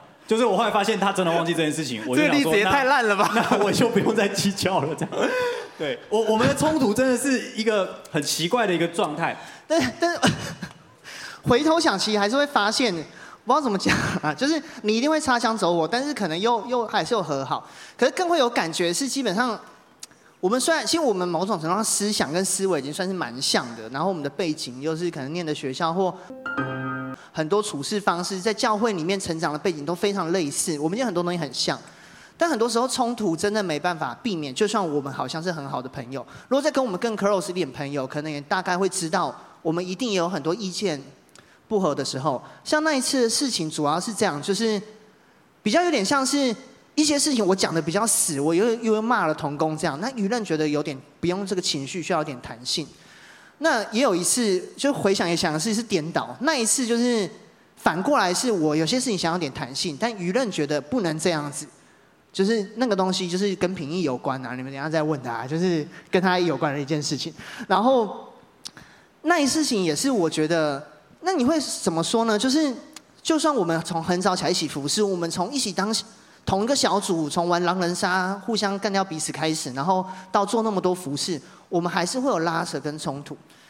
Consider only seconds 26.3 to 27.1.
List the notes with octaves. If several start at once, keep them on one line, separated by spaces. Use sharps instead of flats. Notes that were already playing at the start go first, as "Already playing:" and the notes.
Already playing: C4
F6
C3 D#6 G6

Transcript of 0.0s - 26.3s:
就是我后来发现他真的忘记这件事情，我就想说，这个例子也太烂了吧？那我就不用再计较了，这样。对我，我们的冲突真的是一个很奇怪的一个状态。但但是回头想，其实还是会发现，不知道怎么讲啊， 就是你一定会擦枪走火，但是可能又又还是有和好。可是更会有感觉是，基本上我们虽然，其实我们某种程度上思想跟思维已经算是蛮像的，然后我们的背景又是可能念的学校或